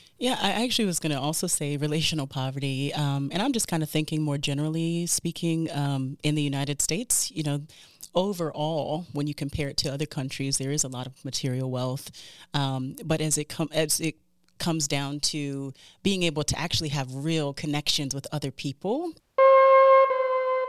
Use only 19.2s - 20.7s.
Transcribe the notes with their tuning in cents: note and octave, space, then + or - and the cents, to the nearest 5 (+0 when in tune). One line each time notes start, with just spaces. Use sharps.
C5 +35
C5 -25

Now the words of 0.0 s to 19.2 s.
Yeah, I actually was going to also say relational poverty. Um, and I'm just kind of thinking more generally speaking um, in the United States, you know, overall, when you compare it to other countries, there is a lot of material wealth. Um, but as it, com- as it comes down to being able to actually have real connections with other people.